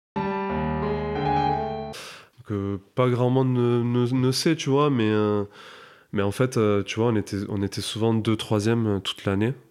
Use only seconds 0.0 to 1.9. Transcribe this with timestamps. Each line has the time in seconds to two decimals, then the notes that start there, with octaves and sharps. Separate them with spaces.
0.16 G3 A5
0.49 D#2
0.82 G#3
1.15 D3 G5
1.25 G#5
1.36 G5
1.48 A3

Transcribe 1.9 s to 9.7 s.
Que pas grand monde ne, sait, tu vois, mais, euh, mais en fait, euh, tu vois, on était, on était souvent 2 troisième toute l'année,